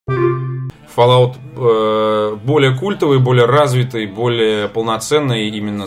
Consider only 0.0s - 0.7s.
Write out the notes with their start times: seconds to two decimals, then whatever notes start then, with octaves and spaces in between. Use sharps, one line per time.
0.08 C3 G4
0.17 F4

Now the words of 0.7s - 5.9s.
Fallout э, более культовый, более развитый, более полноценный именно